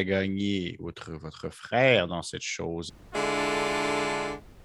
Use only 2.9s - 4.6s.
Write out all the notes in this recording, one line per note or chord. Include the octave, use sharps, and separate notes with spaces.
D3 G#3 D4 E4 F4 A4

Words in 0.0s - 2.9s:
gagner, outre votre frère, dans cette chose.